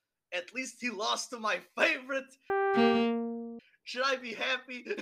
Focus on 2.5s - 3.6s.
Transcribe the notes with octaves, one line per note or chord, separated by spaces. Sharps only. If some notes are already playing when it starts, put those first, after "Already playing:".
Already playing: G4
A#3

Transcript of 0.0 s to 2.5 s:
at least he lost to my favorite.